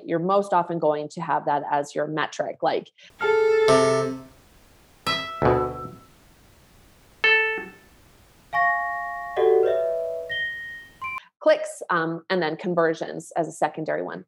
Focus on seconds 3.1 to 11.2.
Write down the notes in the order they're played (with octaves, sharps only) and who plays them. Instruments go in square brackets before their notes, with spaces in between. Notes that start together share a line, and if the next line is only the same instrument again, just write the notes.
[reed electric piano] G#4 A5 F6 [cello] A4
[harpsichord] C3
[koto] E5
[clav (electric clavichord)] D2 B2
A4
[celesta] F5 G#5 C#6 A#6
F#4 G4 A4 D5 D#5 F#5
B4 C#5 D#5 E5
A#6 G7
C6 D7